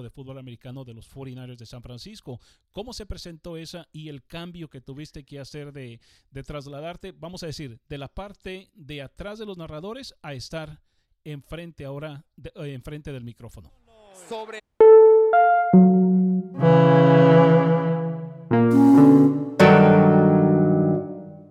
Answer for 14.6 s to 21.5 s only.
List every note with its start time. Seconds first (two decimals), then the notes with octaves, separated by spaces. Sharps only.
14.80 A4
15.33 F5
15.73 F#3
16.58 C#3 E3
18.51 A#2 A#3
18.72 C#4
18.93 B2 D3
19.59 G2 D#3 F#3 F#4 A4 D5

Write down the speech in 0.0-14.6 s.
de fútbol americano de los 49ers de San Francisco. ¿Cómo se presentó esa y el cambio que tuviste que hacer de, trasladarte, vamos a decir, de la parte de atrás de los narradores a estar enfrente ahora, eh, enfrente del micrófono? Sobre